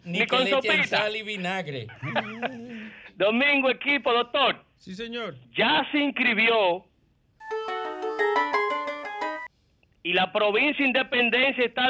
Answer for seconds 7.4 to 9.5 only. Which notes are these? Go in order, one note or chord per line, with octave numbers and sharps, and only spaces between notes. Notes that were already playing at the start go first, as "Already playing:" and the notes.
Already playing: A5
A4
F#4
D#4
A4
G#4 A#5
D4 B5
G#4 C6
D4
D4
G#4
D#4 B5